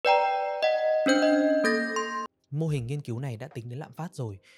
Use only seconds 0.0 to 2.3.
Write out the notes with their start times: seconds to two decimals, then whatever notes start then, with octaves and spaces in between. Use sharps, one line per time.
0.05 B4 D5 G5 A#5
0.63 D#5 F#5
1.06 C#4 D4 C5 G6
1.22 D#5
1.64 A#3 A4 G6 A6 A#6
1.96 C6